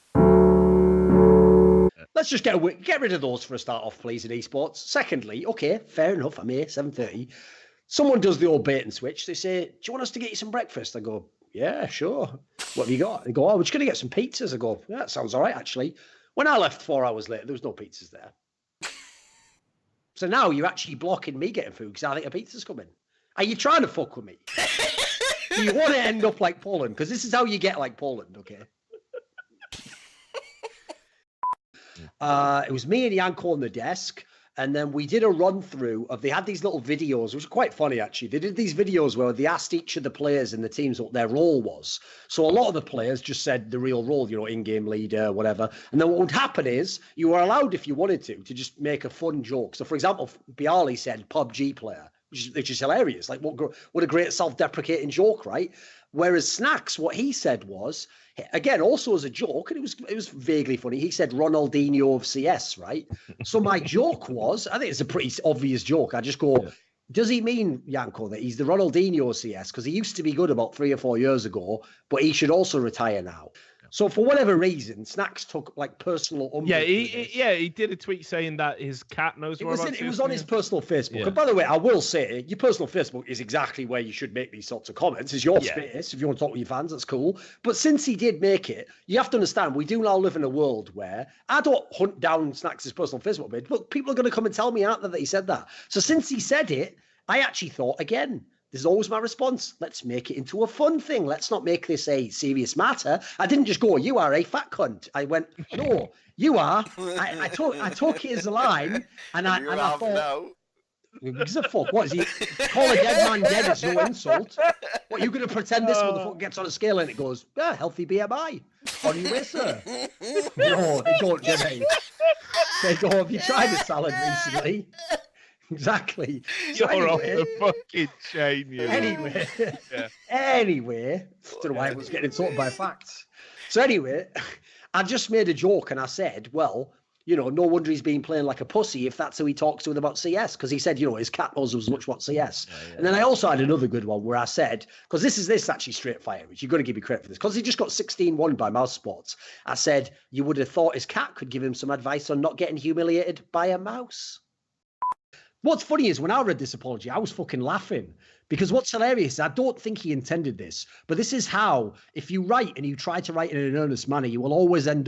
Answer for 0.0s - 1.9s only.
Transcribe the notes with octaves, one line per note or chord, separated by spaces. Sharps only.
D2 D3 F#3
D2 D3 F#3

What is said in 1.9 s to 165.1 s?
let's just get away, get rid of those for a start off, please, in esports. Secondly, okay, fair enough. I'm here 7:30. Someone does the old bait and switch. They say, "Do you want us to get you some breakfast?" I go, "Yeah, sure." What have you got? They go, "Oh, we're just going to get some pizzas." I go, "Yeah, that sounds all right, actually." When I left four hours later, there was no pizzas there. So now you're actually blocking me getting food because I think a pizza's coming. Are you trying to fuck with me? Do you want to end up like Poland? Because this is how you get like Poland, okay? Uh, it was me and Janko on the desk, and then we did a run through of. They had these little videos, which were quite funny actually. They did these videos where they asked each of the players in the teams what their role was. So a lot of the players just said the real role, you know, in-game leader, whatever. And then what would happen is you were allowed, if you wanted to, to just make a fun joke. So for example, byali said PUBG player, which is, which is hilarious. Like what what a great self-deprecating joke, right? Whereas Snax, what he said was, again, also as a joke, and it was it was vaguely funny. He said Ronaldinho of CS, right? So my joke was, I think it's a pretty obvious joke. I just go, Does he mean, Janko, that he's the Ronaldinho CS? Because he used to be good about three or four years ago, but he should also retire now. So for whatever reason, Snax took like personal Yeah, he, he- yeah, he did a tweet saying that his cat knows It was, in, it was on his personal Facebook. Yeah. And by the way, I will say your personal Facebook is exactly where you should make these sorts of comments. It's your Yeah. space. If you want to talk with your fans, that's cool. But since he did make it, you have to understand we do now live in a world where I don't hunt down Snax' personal Facebook page, but people are going to come and tell me out there that he said that. So since he said it, I actually thought again. This is always my response. Let's make it into a fun thing. Let's not make this a serious matter. I didn't just go, "You are a fat cunt." I went, "No, you are." I, I took I took it as a line, and I you and I thought, now. who gives a fuck? What is he? Call a dead man dead is no insult. What you going to pretend this oh. motherfucker gets on a scale and it goes, yeah, healthy BMI on your way, sir? no, they don't, do they? They go, have you tried a salad recently? Exactly. You're off anyway, the fucking chain, you. anyway, Yeah. anyway, don't know why I was getting insulted by facts. So anyway, I just made a joke and I said, well, you know, no wonder he's been playing like a pussy if that's who he talks with about CS. Because he said, you know, his cat knows as much about CS. And then I also had another good one where I said, because this is this actually straight fire, which you've got to give me credit for this, because he just got 16-1 by mousesports. I said, you would have thought his cat could give him some advice on not getting humiliated by a mouse. What's funny is when I read this apology, I was fucking laughing because what's hilarious is I don't think he intended this, but this is how, if you write and you try to write in an earnest manner, you will always end